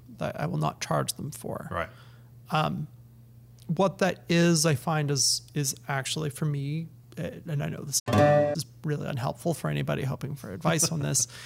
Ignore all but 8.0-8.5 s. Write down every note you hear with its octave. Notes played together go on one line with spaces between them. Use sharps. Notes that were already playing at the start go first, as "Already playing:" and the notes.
A#2
G#2
D3